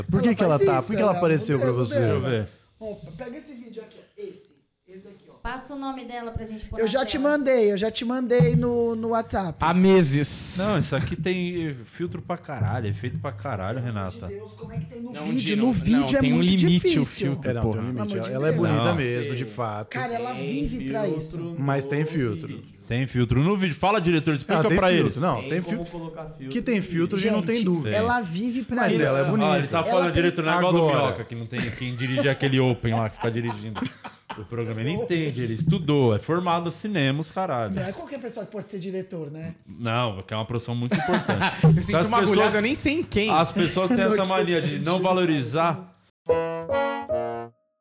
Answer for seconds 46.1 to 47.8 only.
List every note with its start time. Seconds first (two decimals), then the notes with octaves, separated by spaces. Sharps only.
46.29 E3 B4
46.69 A#3 C#4 C#5
47.09 A#2 D#5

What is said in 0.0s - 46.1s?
Por que, Ela que ela tá? isso, Por que ela ela apareceu pra você? Deixa eu dela. ver. Opa, pega esse vídeo aqui, ó. Esse. Esse daqui, ó. Passa o nome dela pra gente pôr Eu na já te tela. mandei, eu já te mandei no, no WhatsApp. Há meses. Não, isso aqui tem filtro pra caralho, efeito pra caralho, Meu Renata. Deus, como é que tem no Não, vídeo? Di, No não- vídeo não, é tem um muito limite o difícil. filtro. É, não, Porra. tem um limite. De Ela é bonita Não. mesmo, de fato. Cara, ela vive pra isso. Mas tem filtro. Tem filtro no vídeo. Fala, diretor, explica Ah, tem pra filtro. eles. Não, Tem, tem filtro. filtro. Que tem filtro, gente não tem dúvida. Ela vive pra Mas isso. ela é bonita. Ah, ele tá Ela falando diretor, não é igual do. Minhoca, que não tem quem dirige aquele Open lá, que fica dirigindo o programa. Ele entende, ele estudou, é formado em cinemas, caralho. Não é qualquer pessoa que pode ser diretor, né? Não, que é uma profissão muito importante. Eu senti As uma pessoas- agulhada, eu nem sei em quem. As pessoas têm essa mania de não valorizar